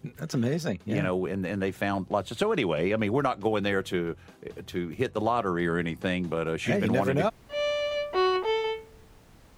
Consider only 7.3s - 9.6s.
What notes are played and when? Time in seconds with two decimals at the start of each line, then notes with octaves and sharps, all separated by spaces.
7.52 D5
8.14 F#4
8.45 A4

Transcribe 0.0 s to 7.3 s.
That's amazing. Yeah. You know, and and they found lots of. So anyway, I mean, we're not going there to to hit the lottery or anything, but uh, she's hey, been wanting know.